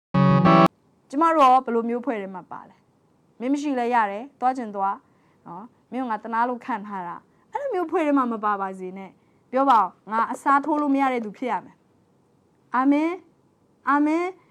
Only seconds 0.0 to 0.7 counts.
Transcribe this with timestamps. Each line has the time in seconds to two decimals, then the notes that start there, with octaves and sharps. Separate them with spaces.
0.14 C#3 F#3
0.30 E3
0.45 E3 G3 C#4 E4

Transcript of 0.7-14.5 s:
ကျမတို့ရောဘယ်လိုမျိုးဖွဲ့တယ်မှာပါလဲမင်းမရှိလဲရတယ်သွားချင်သွားနော်မင်းကငါတနာလို့ခံထားတာအဲ့လိုမျိုးဖွဲ့တယ်မှာမပါပါစေနဲ့ပြောပါအောင်ငါအစားထိုးလို့မရတဲ့သူဖြစ်ရမယ်အာမင်အာမင်